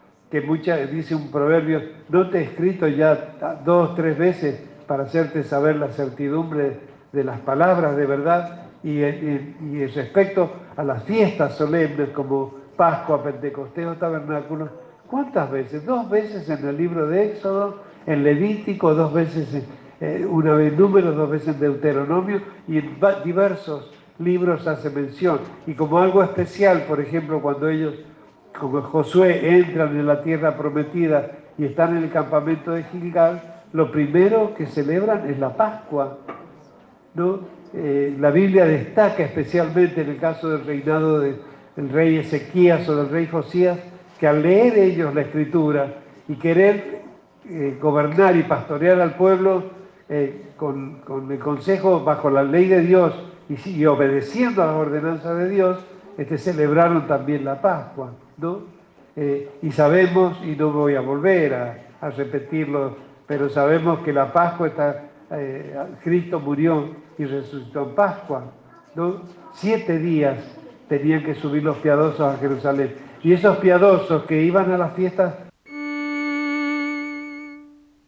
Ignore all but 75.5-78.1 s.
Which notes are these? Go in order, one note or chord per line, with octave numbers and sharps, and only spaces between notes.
D4 C#7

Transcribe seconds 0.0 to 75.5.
que muchas, dice un proverbio, no te he escrito ya dos, tres veces para hacerte saber la certidumbre de las palabras de verdad y, y, respecto a las fiestas solemnes como Pascua, Pentecostés o Tabernáculo, ¿cuántas veces? Dos veces en el libro de Éxodo, en Levítico, dos veces en eh, una vez Números, dos veces en Deuteronomio y en diversos libros hace mención. Y como algo especial, por ejemplo, cuando ellos, como Josué, entran en la tierra prometida y están en el campamento de Gilgal, lo primero que celebran es la Pascua. ¿no? Eh, la Biblia destaca especialmente en el caso del reinado del rey Ezequías o del rey Josías, que al leer ellos la escritura y querer eh, gobernar y pastorear al pueblo, eh, con, el consejo bajo la ley de Dios y, obedeciendo a las ordenanzas de Dios, este, celebraron también la Pascua, ¿no? Y sabemos, y no voy a volver a, repetirlo, pero sabemos que la Pascua está, eh, Cristo murió y resucitó en Pascua. Siete días tenían que subir los piadosos a Jerusalén. Y esos piadosos que iban a las fiestas